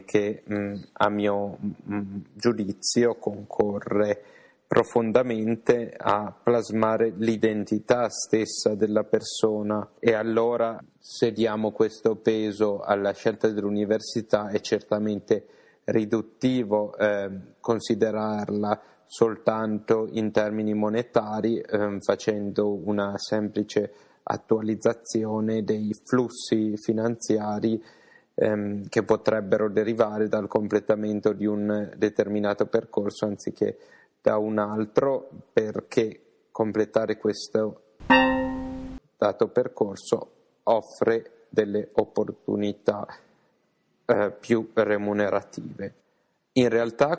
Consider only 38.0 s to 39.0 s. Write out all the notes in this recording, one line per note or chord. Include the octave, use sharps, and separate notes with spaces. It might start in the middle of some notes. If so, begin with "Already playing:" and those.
C4 A5 A#5